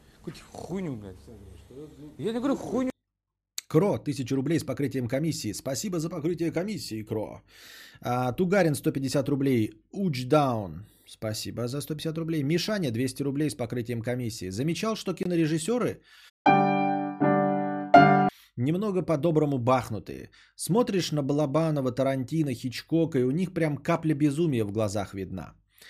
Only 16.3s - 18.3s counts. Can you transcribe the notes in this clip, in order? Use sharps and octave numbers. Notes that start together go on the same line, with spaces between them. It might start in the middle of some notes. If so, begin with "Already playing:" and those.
D3 G3 D4 G5
D3 G3 D4
D3 G3 D4 F5